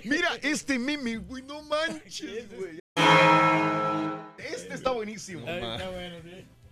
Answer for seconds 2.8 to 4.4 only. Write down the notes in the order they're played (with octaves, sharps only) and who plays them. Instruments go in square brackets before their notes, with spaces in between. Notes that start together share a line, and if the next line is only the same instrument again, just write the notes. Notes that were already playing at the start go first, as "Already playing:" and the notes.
[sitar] G#2 D#3 E3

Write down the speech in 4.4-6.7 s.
Este está buenísimo. Está bueno, sí.